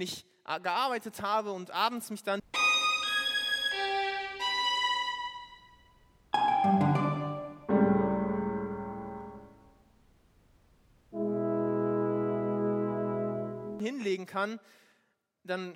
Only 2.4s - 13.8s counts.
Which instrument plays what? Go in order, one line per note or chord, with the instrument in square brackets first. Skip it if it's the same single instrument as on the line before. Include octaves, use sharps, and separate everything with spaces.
[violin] D#6
G#6
G4
B5
[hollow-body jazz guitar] G#5
G5
G2
D3
D5
[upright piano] C#2 A2 G3
[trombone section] B2 G#3 E4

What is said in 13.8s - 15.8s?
hinlegen kann, dann